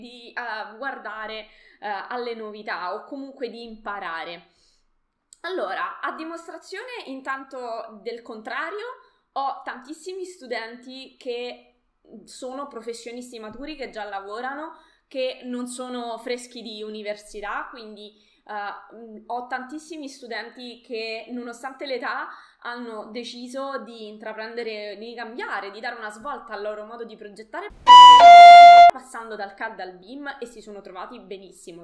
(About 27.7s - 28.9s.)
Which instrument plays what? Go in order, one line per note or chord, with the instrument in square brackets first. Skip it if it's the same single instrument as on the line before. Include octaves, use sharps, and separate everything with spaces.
[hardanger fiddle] B5
F5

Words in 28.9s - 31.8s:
passando dal CAD al BIM e si sono trovati benissimo.